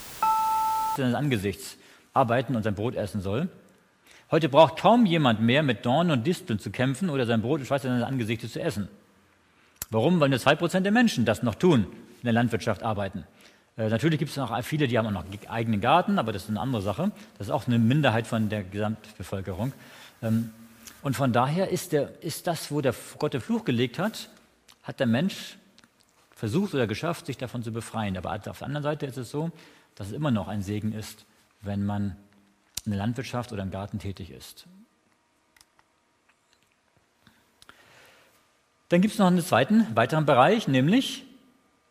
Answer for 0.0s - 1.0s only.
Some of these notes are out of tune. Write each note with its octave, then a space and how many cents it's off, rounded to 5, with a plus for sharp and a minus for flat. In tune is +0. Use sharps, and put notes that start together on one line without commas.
A5 +0 E6 +0